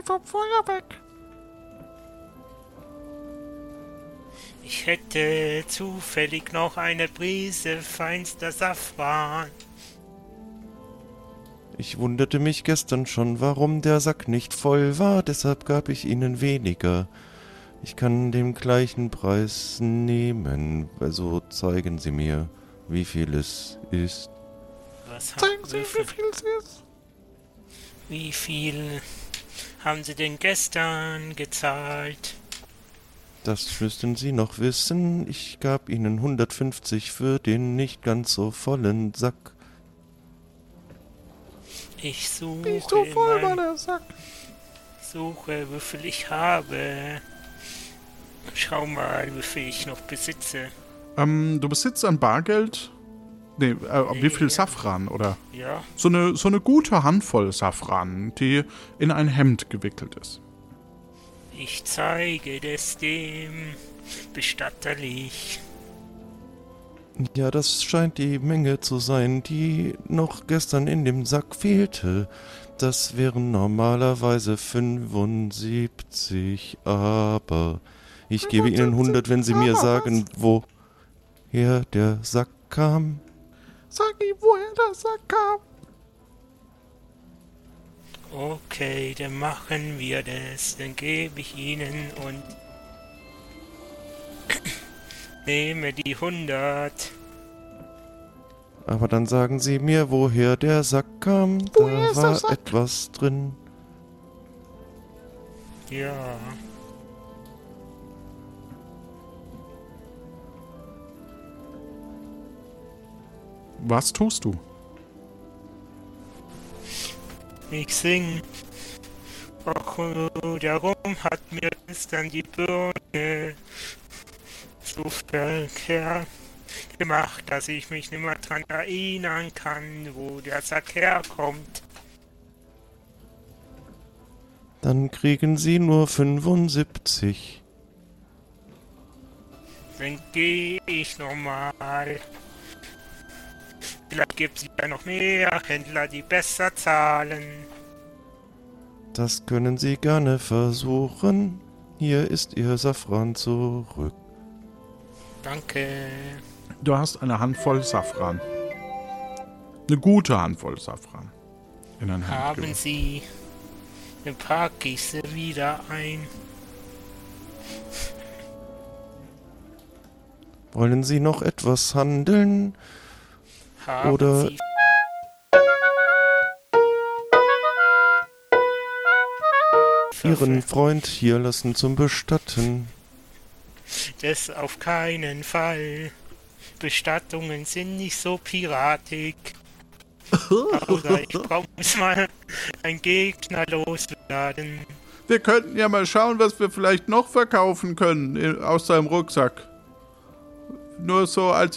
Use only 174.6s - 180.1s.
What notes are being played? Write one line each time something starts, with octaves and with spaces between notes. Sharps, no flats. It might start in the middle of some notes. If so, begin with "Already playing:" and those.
Already playing: F5
G#5
C#5 F#5
F5
F#5
F#5
F5
F#5
A#4
B4 D#5
C#5
D#5
F5
B4
F5
F#5
D#5
C#5
D#5
A#4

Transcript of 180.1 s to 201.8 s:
Ihren Freund hier lassen zum Bestatten? Das auf keinen Fall. Bestattungen sind nicht so piratig. Außer ich brauche mal einen Gegner loswerden. Wir könnten ja mal schauen, was wir vielleicht noch verkaufen können aus seinem Rucksack. Nur so als